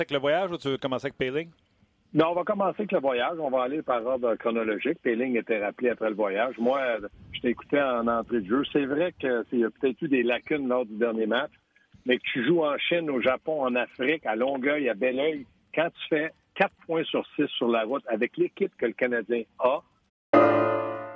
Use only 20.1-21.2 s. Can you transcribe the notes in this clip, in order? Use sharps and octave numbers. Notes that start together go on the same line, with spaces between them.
A2 D4 F4 F5 D#6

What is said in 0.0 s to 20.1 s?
avec le voyage ou tu veux commencer avec Payling? Non, on va commencer avec le voyage. On va aller par ordre chronologique. Péling était rappelé après le voyage. Moi, je t'écoutais en entrée de jeu. C'est vrai qu'il y a peut-être eu des lacunes lors du dernier match, mais que tu joues en Chine, au Japon, en Afrique, à Longueuil, à Belleuil, quand tu fais 4 points sur 6 sur la route avec l'équipe que le Canadien a,